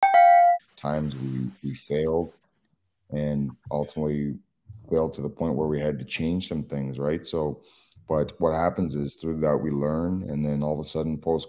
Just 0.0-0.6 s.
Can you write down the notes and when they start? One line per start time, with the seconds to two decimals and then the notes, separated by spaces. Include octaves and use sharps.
0.03 G5
0.14 F5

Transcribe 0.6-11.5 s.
times we we failed, and ultimately failed to the point where we had to change some things, right? So but what happens is through that we learn, and then all of a sudden, post